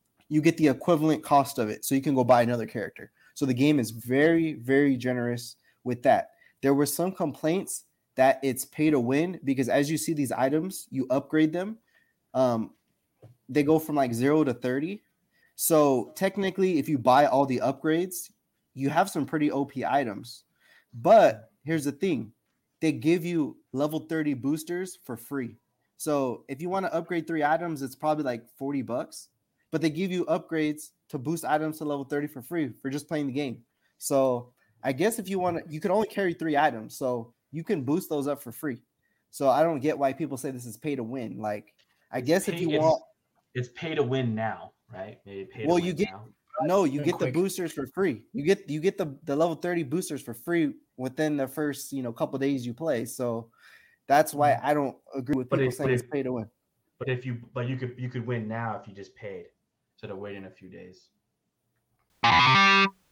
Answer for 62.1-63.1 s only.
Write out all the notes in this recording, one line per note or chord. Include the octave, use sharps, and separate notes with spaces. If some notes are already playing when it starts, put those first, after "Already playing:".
A#2
E2
B2
C3
G3